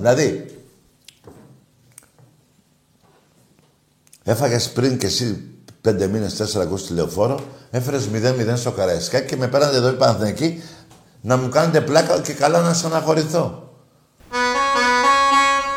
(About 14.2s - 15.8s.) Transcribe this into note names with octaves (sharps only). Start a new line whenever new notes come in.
B3
C#4
B3
C#4
C#4
C#4